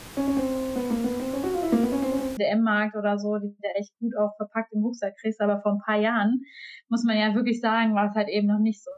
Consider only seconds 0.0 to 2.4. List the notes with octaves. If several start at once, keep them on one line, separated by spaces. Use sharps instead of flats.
C#4
C#4
C4
B3
A#3
B3
C4
C#4
F#4
F4
E4
A#3
B3
C#4
C4
C#4
C4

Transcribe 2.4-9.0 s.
DM-Markt oder so, die du echt gut auch verpackt im Rucksack kriegst. Aber vor ein paar Jahren muss man ja wirklich sagen, war es halt eben noch nicht so.